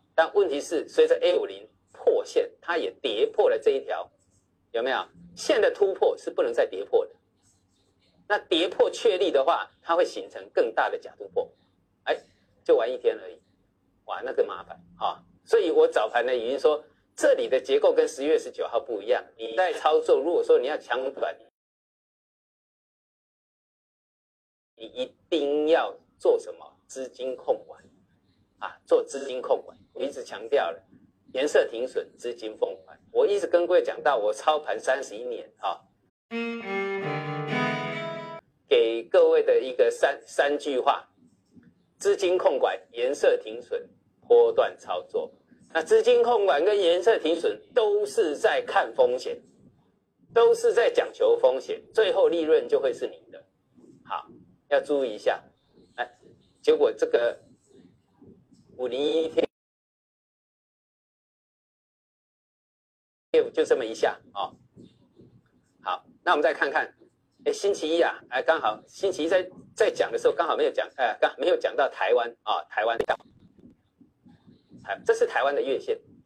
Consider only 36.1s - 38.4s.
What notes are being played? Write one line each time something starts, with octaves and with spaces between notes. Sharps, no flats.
A#3
G3
D3 D#3
E3 G#3 B3
E4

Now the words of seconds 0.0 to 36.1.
但问题是随着 A 五零破线，它也跌破了这一条，有没有？线的突破是不能再跌破的。那跌破确立的话，它会形成更大的假突破，哎，就玩一天而已，哇，那更麻烦啊！所以我早盘呢已经说。这里的结构跟十月十九号不一样。你在操作，如果说你要抢短，你一定要做什么？资金控管啊，做资金控管。我一直强调了，颜色停损，资金控管。我一直跟各位讲到，我操盘三十一年啊，